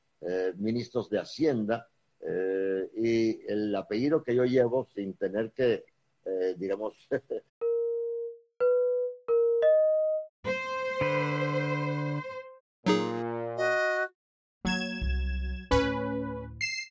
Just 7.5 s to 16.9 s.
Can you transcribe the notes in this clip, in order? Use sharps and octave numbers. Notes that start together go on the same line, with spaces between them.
A#4
B4
A#4
D#5
C5
D3 B4
A#2 F#3 D#4 G#4
F#4 D#5
F#3 A#3 G#6 E7
C2
D2 A2 C#4 B4
C7 E7